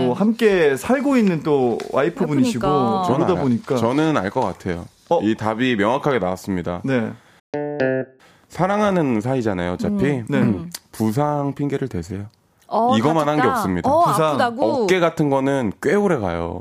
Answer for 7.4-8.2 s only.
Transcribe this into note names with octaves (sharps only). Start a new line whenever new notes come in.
D3
C3